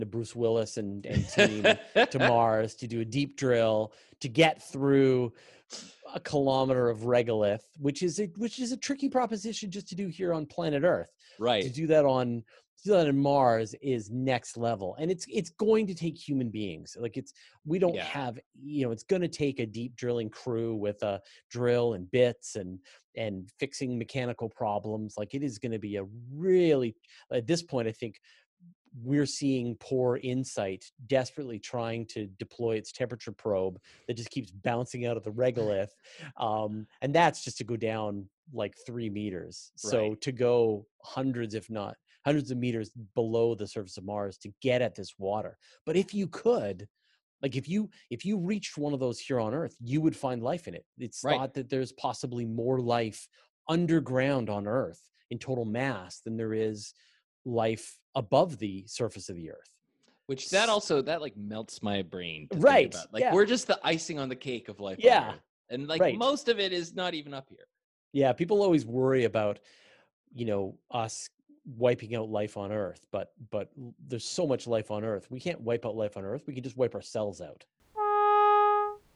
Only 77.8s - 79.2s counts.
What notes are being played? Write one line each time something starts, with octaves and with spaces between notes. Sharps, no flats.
G#4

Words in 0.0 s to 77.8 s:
a Bruce Willis and, and team to Mars to do a deep drill to get through a kilometer of regolith, which is a, which is a tricky proposition just to do here on planet Earth. Right. To do that on to do that on Mars is next level, and it's it's going to take human beings. Like it's we don't Yeah. have you know it's going to take a deep drilling crew with a drill and bits and and fixing mechanical problems. Like it is going to be a really at this point I think we're seeing poor InSight desperately trying to deploy its temperature probe that just keeps bouncing out of the regolith um, and that's just to go down like three meters so to go hundreds if not hundreds of meters below the surface of mars to get at this water but if you could like if you if you reached one of those here on earth you would find life in it it's Right. thought that there's possibly more life underground on earth in total mass than there is life above the surface of the earth Which that also that like melts my brain. to think Right, about. Like yeah. we're just the icing on the cake of life. Yeah. And like right. most of it is not even up here. Yeah, people always worry about, you know, us wiping out life on Earth, but but there's so much life on Earth. We can't wipe out life on Earth. We can just wipe ourselves out.